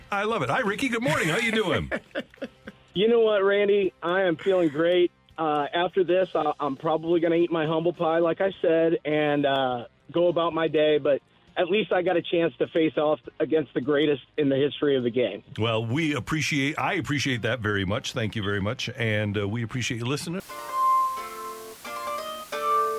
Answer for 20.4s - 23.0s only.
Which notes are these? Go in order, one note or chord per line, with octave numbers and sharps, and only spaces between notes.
D4 F4 A4 C6
A#5
C5 C6
A3 C4 F4
A#3 D4 F4 D6
C6
D5 D6
D#5 D#6
A3 D4 A4 D5 D6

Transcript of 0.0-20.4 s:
I love it. Hi, Ricky. Good morning. How you doing? You know what, Randy? I am feeling great. Uh, after this, I, I'm probably going to eat my humble pie, like I said, and uh, go about my day. But at least I got a chance to face off against the greatest in the history of the game. well, we appreciate. I appreciate that very much. Thank you very much, and uh, we appreciate you listening